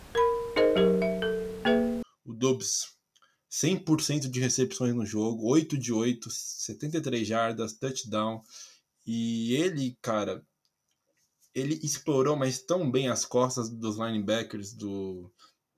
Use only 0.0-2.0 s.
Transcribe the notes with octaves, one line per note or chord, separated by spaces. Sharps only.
A#4 B5
D#4 G#4 A#4 C5 D#5
F#3 G4 A#4
E5
A4
A#3 G#4 B4 E5